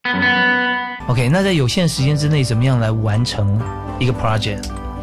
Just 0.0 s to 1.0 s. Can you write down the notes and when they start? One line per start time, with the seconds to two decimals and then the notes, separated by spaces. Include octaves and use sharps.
0.05 B3
0.14 F#2
0.22 B3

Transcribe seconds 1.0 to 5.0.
OK，那在有限时间之内，怎么样来完成 一个 project？